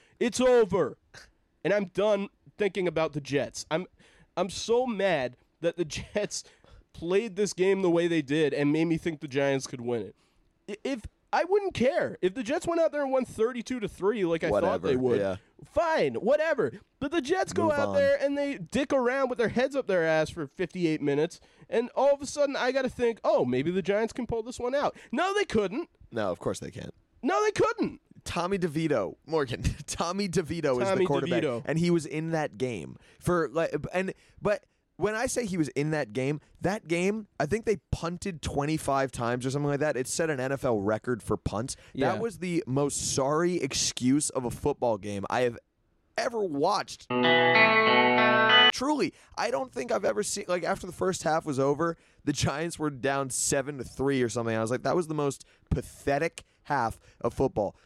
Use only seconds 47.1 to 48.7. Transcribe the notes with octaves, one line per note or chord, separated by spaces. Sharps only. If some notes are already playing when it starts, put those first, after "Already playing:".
Already playing: B2
E3
A3
B2
A3
B3